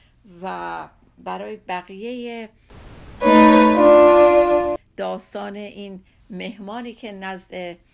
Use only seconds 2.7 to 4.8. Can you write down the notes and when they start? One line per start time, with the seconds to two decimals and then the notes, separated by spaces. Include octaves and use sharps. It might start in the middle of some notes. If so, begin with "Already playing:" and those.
3.22 A3 D#4 B4 C#5
3.76 D4 F4